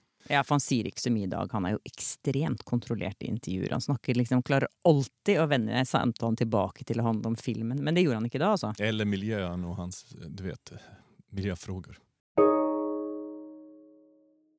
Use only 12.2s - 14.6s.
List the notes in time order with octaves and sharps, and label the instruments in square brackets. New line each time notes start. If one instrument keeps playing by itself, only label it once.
[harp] D#4 G#4 C#5